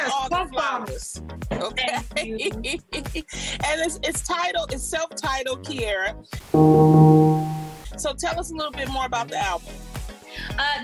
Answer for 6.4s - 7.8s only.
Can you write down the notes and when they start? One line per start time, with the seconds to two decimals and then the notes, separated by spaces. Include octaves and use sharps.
6.54 D#3
6.74 D#3
6.94 D#3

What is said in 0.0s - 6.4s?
and all smoke the flowers. Okay. and it's, it's titled, it's self-titled, Kierra.